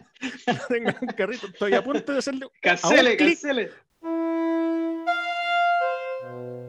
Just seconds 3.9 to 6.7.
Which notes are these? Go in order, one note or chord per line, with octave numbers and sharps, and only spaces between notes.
E4
F5
C5
B2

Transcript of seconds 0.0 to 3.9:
tengo el carrito. Estoy a punto de hacerle Cancele, a un clic, cancele.